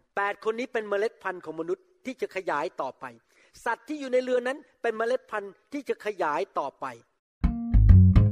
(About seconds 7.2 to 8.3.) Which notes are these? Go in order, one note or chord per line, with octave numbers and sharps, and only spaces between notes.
A#3
G#1
F#2
G#2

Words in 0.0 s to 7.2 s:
แปดคนนี้เป็นเมล็ดพันธุ์ของมนุษย์ที่จะขยายต่อไปสัตว์ที่อยู่ในเรือนั้นเป็นเมล็ดพันธุ์ที่จะขยายต่อไป